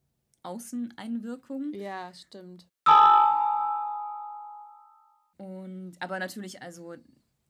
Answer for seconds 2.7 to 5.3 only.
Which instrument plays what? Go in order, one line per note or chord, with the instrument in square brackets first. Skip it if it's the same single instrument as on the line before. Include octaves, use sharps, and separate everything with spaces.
[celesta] G#5 A5 B5 D#6 E6